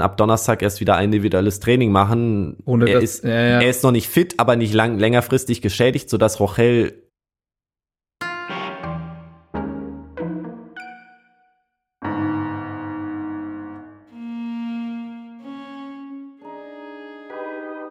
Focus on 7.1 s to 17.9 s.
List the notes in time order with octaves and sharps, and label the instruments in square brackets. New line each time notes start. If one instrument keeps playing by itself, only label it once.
[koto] F4
[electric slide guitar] F#2 G4 C#5
[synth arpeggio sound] E2 D5 G5 C6
D#2 G#3 A#3 C#4 G4 A#4
F3 D#4 E4 B4
A#3
F#5 D7
[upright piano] G1 G#2
[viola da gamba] A#3
C#4
[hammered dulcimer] D4 D#4 [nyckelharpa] G#4
[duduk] D#4 [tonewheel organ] G4 B4 [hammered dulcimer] B5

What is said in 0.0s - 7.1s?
ab Donnerstag erst wieder ein individuelles Training machen. Ohne er, das- ist, ja, ja. er ist noch nicht fit, aber nicht lang, längerfristig geschädigt, sodass Rochel